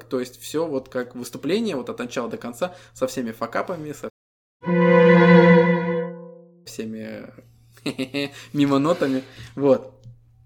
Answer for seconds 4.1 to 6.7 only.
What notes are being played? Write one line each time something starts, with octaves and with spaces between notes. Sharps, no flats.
F3 B4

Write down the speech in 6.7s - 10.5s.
всеми мимонотами. Вот.